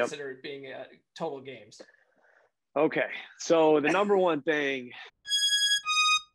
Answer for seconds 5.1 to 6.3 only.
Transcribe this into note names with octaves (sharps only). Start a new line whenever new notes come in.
G#6
D#6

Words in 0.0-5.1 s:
consider being uh, total games? Okay, so the number one thing,